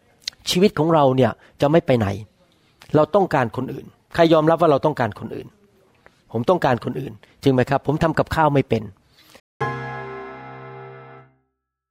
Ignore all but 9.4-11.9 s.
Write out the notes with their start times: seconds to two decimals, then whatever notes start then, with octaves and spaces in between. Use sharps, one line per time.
9.61 C2 C3 A#3 G#5 C6 G#6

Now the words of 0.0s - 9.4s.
ชีวิตของเราเนี่ยจะไม่ไปไหนเราต้องการคนอื่น ใครยอมรับว่าเราต้องการคนอื่นผมต้องการคนอื่น จริงไหมครับ ผมทำกับข้าวไม่เป็น